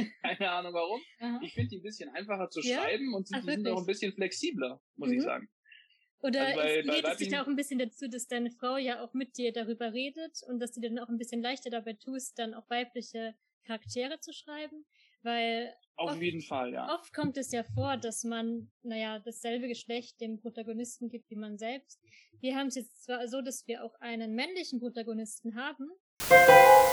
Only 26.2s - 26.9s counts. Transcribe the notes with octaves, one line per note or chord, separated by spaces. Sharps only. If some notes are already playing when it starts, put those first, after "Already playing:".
C5 F5
B4 G5
G#5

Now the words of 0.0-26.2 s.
Keine Ahnung warum. Aha. Ich finde die ein bisschen einfacher zu ja? schreiben und Ach, die sind auch ein bisschen flexibler, muss mhm. ich sagen. Oder also bei, inspiriert es dich da auch ein bisschen dazu, dass deine Frau ja auch mit dir darüber redet und dass du dir dann auch ein bisschen leichter dabei tust, dann auch weibliche Charaktere zu schreiben? Weil auf oft, jeden Fall, ja. Oft kommt es ja vor, dass man, naja, dasselbe Geschlecht dem Protagonisten gibt wie man selbst. Wir haben es jetzt zwar so, dass wir auch einen männlichen Protagonisten haben,